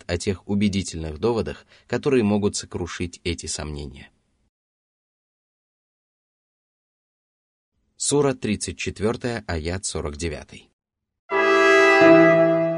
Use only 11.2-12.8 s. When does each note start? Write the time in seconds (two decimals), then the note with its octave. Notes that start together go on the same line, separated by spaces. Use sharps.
11.31 A2 E4 G4 G#4 E5
12.01 E3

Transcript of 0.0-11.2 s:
о тех убедительных доводах, которые могут сокрушить эти сомнения. Сура 34, аят 49.